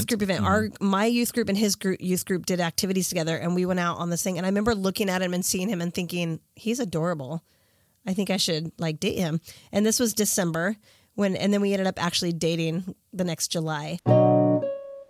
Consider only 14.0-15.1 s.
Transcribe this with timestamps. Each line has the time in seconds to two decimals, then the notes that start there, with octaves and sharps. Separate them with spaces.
14.06 B2 D3 F#3 G#4 C#5 D#5
14.62 C#5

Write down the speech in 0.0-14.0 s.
Mm-hmm. group event. Our my youth group and his group youth group did activities together, and we went out on this thing. And I remember looking at him and seeing him and thinking he's adorable. I think I should like date him. And this was December when, and then we ended up actually dating the next July.